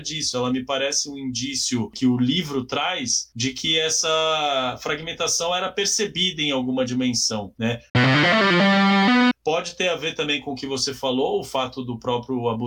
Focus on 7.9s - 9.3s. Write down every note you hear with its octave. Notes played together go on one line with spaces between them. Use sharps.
B2
C3
D3
F3
A3
G3
F3
G3
B3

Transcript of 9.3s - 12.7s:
Pode ter a ver também com o que você falou, o fato do próprio Abu